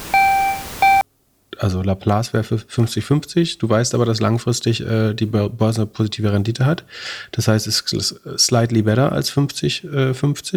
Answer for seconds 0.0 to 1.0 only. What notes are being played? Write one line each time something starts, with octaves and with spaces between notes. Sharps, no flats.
G5
G5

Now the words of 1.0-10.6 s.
also Laplace wäre für 50-50. Du weißt aber, dass langfristig äh, die Börse eine positive Rendite hat. Das heißt, es ist slightly better als 50-50.